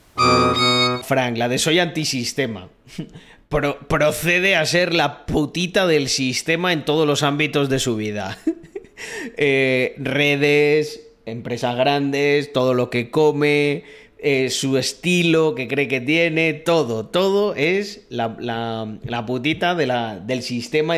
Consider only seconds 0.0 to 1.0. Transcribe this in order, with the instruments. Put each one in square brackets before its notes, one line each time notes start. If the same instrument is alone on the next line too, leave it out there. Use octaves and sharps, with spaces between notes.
[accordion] F2 B2 D#6 [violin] D6
[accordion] B2 [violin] D#6 C#7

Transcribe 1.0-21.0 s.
Frank, la de soy antisistema. Pro- procede a ser la putita del sistema en todos los ámbitos de su vida. Eh, redes, empresas grandes, todo lo que come, eh, su estilo que cree que tiene, todo, todo es la, la- putita del sistema